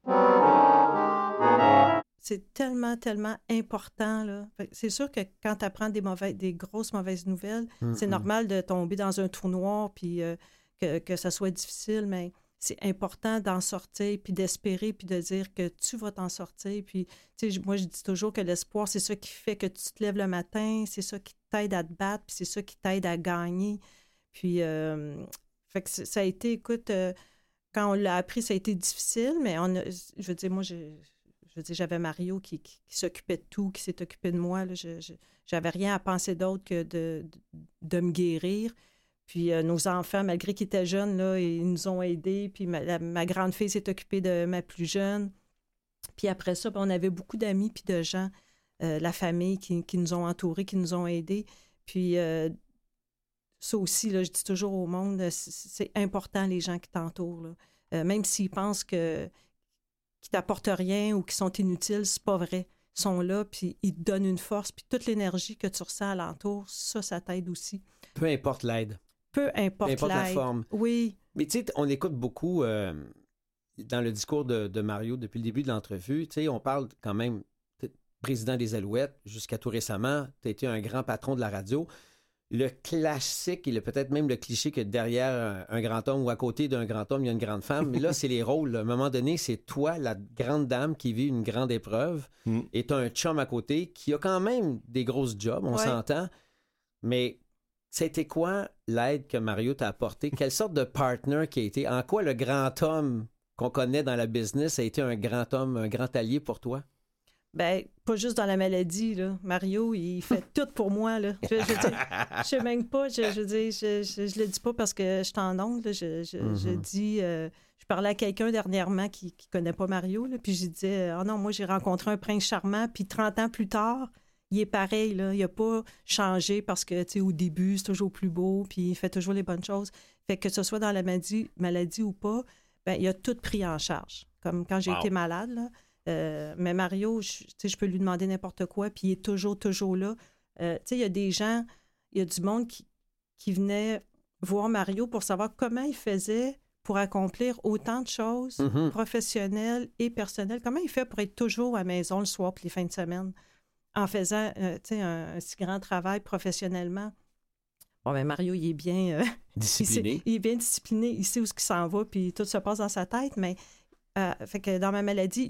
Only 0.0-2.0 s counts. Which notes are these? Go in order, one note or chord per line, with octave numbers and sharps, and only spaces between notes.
F#3 G3 B3 C4
D3 D#3 C#4 D#4
G#3 G4
A#2 B3 D#4 F#4 G#4
G#2 C#3 C#4 E5 A#5
E4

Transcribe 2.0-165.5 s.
c'est tellement, tellement important. là. C'est sûr que quand tu apprends des, mauvais, des grosses mauvaises nouvelles, c'est Mhm. normal de tomber dans un trou noir puis euh, que, que ça soit difficile, mais c'est important d'en sortir puis d'espérer puis de dire que tu vas t'en sortir. Puis, tu sais, j- moi, je dis toujours que l'espoir, c'est ça qui fait que tu te lèves le matin, c'est ça qui t'aide à te battre, puis c'est ça qui t'aide à gagner. Puis, euh, fait que ça a été, écoute, euh, quand on l'a appris, ça a été difficile, mais on je veux dire, moi, je dire, j'avais Mario qui, qui- s'occupait de tout, qui s'est occupé de moi. Je, je- j'avais rien à penser d'autre que de, de, me guérir. Puis euh, nos enfants, malgré qu'ils étaient jeunes, là, ils nous ont aidés. Puis ma, ma grande fille s'est occupée de ma plus jeune. Puis après ça, ben, on avait beaucoup d'amis puis de gens, euh, la famille qui, qui nous ont entourés, qui nous ont aidés. Puis euh, ça aussi, là, je dis toujours au monde, euh, c'est important les gens qui t'entourent. Euh, même s'ils pensent que qu'ils t'apportent rien ou qu'ils sont inutiles, c'est pas vrai. Ils sont là, puis ils te donnent une force, puis toute l'énergie que tu ressens alentour, ça, ça t'aide aussi. Peu importe l'aide. Peu importe, Peu importe la forme. Oui, Mais tu sais, on écoute beaucoup euh, dans le discours de, de Mario depuis le début de l'entrevue. Tu sais, on parle quand même président des Alouettes jusqu'à tout récemment. Tu as été un grand patron de la radio. Le classique, et le- peut-être même le cliché que derrière un, un grand homme ou à côté d'un grand homme, il y a une grande femme. Mais là, c'est les rôles. À un moment donné, c'est toi, la grande dame qui vit une grande épreuve, Mm. et tu as un chum à côté qui a quand même des grosses jobs, on Ouais. s'entend. Mais c'était quoi l'aide que Mario t'a apporté? Quelle sorte de partner qui a été? En quoi le grand homme qu'on connaît dans la business a été un grand homme, un grand allié pour toi? Ben pas juste dans la maladie, là. Mario, il fait tout pour moi, là. Je, je, dire, je sais même pas, je, je, dire, je, le dis pas parce que je suis en ongle. Je, je, Mhm. dis... euh, je parlais à quelqu'un dernièrement qui, qui connaît pas Mario, là, puis je disais, ah non, moi, j'ai rencontré un prince charmant, puis 30 ans plus tard, il est pareil, là. Il a pas changé parce que, tu sais, au début, c'est toujours plus beau, puis il fait toujours les bonnes choses. Fait que ce soit dans la maladie, maladie ou pas, ben, il a tout pris en charge. Comme quand j'ai Wow. été malade, là. Euh, mais Mario, je, je peux lui demander n'importe quoi, puis il est toujours, toujours là. Euh, il y a des gens, il y a du monde qui, qui venait voir Mario pour savoir comment il faisait pour accomplir autant de choses Mhm. professionnelles et personnelles. Comment il fait pour être toujours à la maison le soir puis les fins de semaine en faisant euh, un, un si grand travail professionnellement? Bon, ben Mario, il est bien... euh, il, Discipliné. il est bien discipliné, il sait où ce qui s'en va, puis tout se passe dans sa tête, mais euh, fait que dans ma maladie,